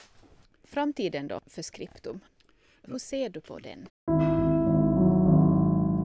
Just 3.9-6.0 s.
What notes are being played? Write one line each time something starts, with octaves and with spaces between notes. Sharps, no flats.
G#1 E4
G#1
G#1
F#3
G#1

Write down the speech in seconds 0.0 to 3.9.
Framtiden då för Skriptum? Hur ser du på den?